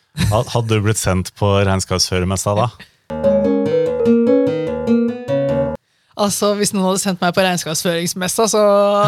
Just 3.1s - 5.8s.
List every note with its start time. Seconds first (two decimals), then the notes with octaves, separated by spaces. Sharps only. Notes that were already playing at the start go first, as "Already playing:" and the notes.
Already playing: D#2
3.24 G#3 C#5
3.44 C#4 A#4
3.66 D#3
3.72 B4
3.86 D#2
4.00 A#4
4.05 A#3
4.27 C#4 B4
4.47 D#3
4.67 D#2
4.87 A#3
5.08 B3
5.28 C#3
5.49 D#2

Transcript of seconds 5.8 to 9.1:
Altså, Hvis noen hadde sendt meg på regnskapsføringsmessa, så,